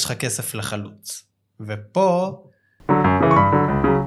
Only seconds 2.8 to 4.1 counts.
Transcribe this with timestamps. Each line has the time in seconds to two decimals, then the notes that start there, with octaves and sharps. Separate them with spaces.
2.89 D3 F#3
3.04 F#2
3.20 C#3 E3
3.31 C#6
3.36 G2 B5
3.52 D3 F#3
3.68 C#2
3.84 C#3 F#3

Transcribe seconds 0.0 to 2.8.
לך כסף לחלוץ. ופה,